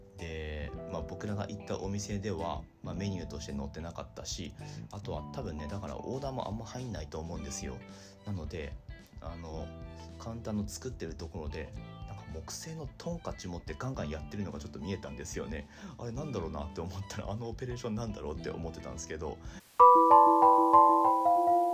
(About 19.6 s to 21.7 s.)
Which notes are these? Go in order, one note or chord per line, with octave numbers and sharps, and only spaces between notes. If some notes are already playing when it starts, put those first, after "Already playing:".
B4 B5 D6
E4
D5 A5 C6
E4
B4 G5 B5
E4
D5 A5 C6
E4
C5 G5 B5
C5 F5
F4
F5
F4